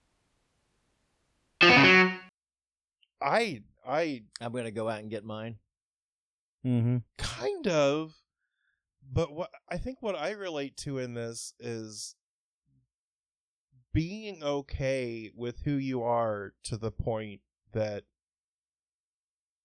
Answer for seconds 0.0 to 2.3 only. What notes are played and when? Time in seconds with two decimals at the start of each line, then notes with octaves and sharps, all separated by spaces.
1.63 F3
1.70 B3
1.77 C#3
1.83 F#3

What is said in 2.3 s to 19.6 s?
I I I'm going to go out and get mine. Mm-hmm. kind of but what i think what i relate to in this is being okay with who you are to the point that